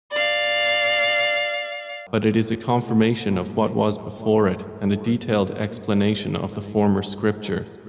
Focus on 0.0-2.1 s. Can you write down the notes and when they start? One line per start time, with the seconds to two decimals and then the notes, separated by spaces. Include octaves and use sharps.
0.12 D5 F5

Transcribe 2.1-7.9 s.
but it is a confirmation of what was before it and a detailed explanation of the former scripture,